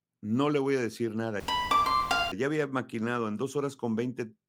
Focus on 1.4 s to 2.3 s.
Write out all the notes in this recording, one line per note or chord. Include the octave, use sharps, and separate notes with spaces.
B5
D6
C6
F5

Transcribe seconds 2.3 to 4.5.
Ya había maquinado en dos horas con veinte